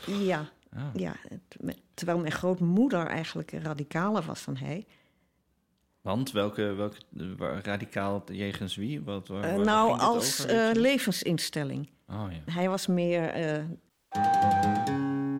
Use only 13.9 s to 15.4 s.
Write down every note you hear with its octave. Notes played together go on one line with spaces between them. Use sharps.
G#2 G5
A#2
G2
G#2
G2
G#2
A#2
C#3